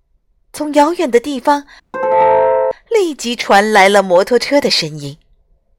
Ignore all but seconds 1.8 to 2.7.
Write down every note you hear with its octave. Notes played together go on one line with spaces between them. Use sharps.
C5
A4
E5
A#5